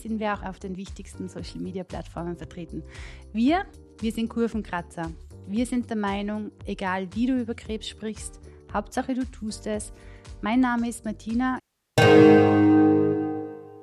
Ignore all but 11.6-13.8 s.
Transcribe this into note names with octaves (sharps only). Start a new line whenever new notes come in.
G#2 D#3